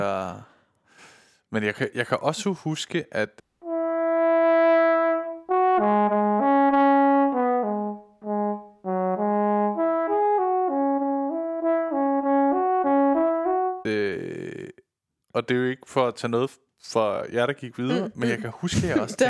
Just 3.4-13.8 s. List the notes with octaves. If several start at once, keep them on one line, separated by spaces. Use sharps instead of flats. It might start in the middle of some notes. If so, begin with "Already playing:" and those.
E4
F#4
G#3
G#3
C#4
C#4
B3
G#3
G#3
F#3
G#3
E4
G#4
F#4
C#4
C#4
E4
E4
C#4
C#4
F#4
C#4
E4
F#4